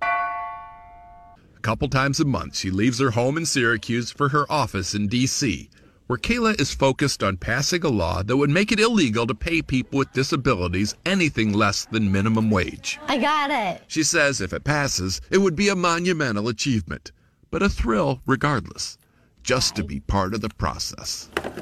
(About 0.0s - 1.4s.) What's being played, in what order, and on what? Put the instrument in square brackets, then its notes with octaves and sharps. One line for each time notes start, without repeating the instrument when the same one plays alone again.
[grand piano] F5 A5 C#6 F#6 B6 D7